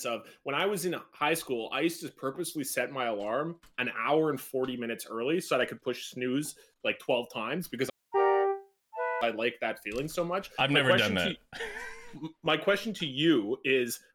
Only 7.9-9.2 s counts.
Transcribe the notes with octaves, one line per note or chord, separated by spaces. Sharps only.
G4 A#4 D5 F#5 A#5
B4 E5 A5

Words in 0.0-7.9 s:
of when I was in high school, I used to purposely set my alarm an hour and 40 minutes early so that I could push snooze like 12 times because